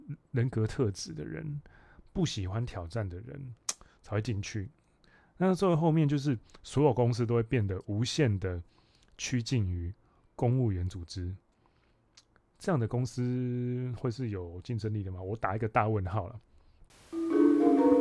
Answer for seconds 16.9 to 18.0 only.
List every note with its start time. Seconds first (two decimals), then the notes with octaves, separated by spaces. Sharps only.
17.13 E4
17.30 D4 E4 F4 G#4 A4
17.60 C#4 D#4 A#4 F5
17.77 D4 B4 A#5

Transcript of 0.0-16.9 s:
人格特质的人，不喜欢挑战的人才会进去。那作为后面就是所有公司都会变得无限的趋近于公务员组织。这样的公司会是有竞争力的吗？我打一个大问号了。